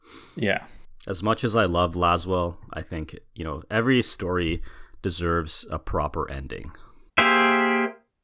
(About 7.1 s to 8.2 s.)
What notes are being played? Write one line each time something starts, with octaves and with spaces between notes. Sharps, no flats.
A#3 G4 G#4 C5 E5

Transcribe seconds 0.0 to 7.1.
Yeah, as much as I love Lasswell, I think you know every story deserves a proper ending.